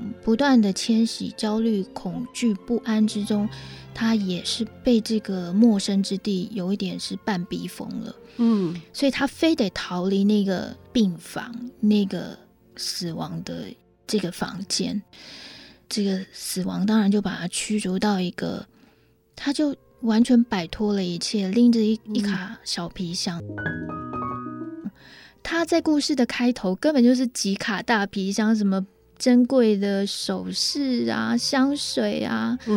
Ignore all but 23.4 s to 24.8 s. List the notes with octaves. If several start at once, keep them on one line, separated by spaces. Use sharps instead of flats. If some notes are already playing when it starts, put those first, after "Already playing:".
Already playing: G#2
D#4
F#6
E2 G#6
D#4
D#6
B2
B2 D#6
C#6
B2 D#6
D#4
E4